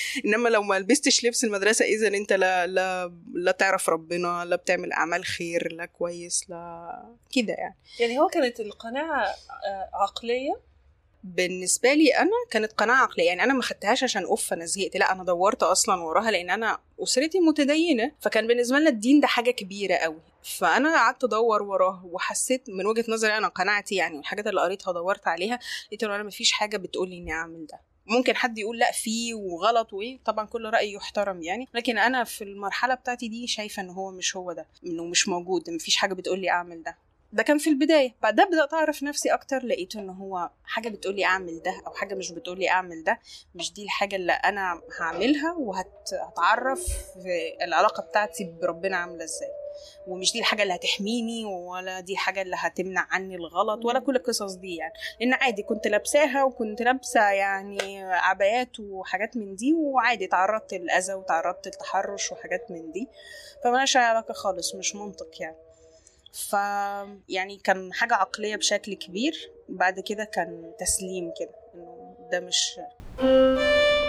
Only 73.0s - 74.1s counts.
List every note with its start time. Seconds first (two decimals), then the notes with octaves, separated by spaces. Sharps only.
73.18 C4
73.57 D5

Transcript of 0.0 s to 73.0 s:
إنما لو ما لبستش لبس المدرسة إذا أنت لا لا لا تعرف ربنا لا بتعمل أعمال خير لا كويس لا كده يعني. يعني هو كانت القناعة آه، عقلية بالنسبة لي أنا كانت قناعة عقلية. يعني أنا ما خدتهاش عشان أوف أنا زهقت. لا أنا دورت أصلا وراها لأن أنا أسرتي متدينة فكان بالنسبة لنا الدين ده حاجة كبيرة قوي فأنا قعدت أدور وراها وحسيت من وجهة نظري أنا قناعتي يعني والحاجات اللي قريتها ودورت عليها لقيت ان أنا ما فيش حاجة بتقول لي إني أعمل ده. ممكن حد يقول لا فيه وغلط وإيه طبعا كل رأي يحترم يعني. لكن أنا في المرحلة بتاعتي دي شايفة إن هو مش هو ده إنه مش موجود مفيش حاجة بتقول لي أعمل ده. ده كان في البداية. بعدها بدأت أعرف نفسي أكتر لقيت إن هو حاجة بتقولي أعمل ده أو حاجة مش بتقولي أعمل ده مش دي الحاجة اللي أنا هعملها وهتعرف في العلاقة بتاعتي بربنا عاملة إزاي. ومش دي الحاجة اللي هتحميني ولا دي الحاجة اللي هتمنع عني الغلط ولا كل القصص دي يعني. لأن عادي كنت لابساها وكنت لابسة يعني عبايات وحاجات من دي وعادي تعرضت للأذى وتعرضت للتحرش وحاجات من دي. فمالهاش علاقة خالص مش منطق يعني. ف يعني كان حاجة عقلية بشكل كبير بعد كده كان تسليم كده إنه ده مش